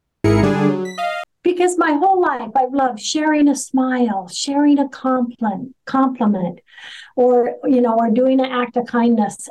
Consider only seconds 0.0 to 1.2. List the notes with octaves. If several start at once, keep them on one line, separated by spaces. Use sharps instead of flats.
G#1 G#2 E4 G#4 A#4 C#7
D3 G3 D4 G#4
F#3
B6
D#5 F5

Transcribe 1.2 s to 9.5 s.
Because my whole life I've loved sharing a smile, sharing a compliment, compliment, or you know, or doing an act of kindness.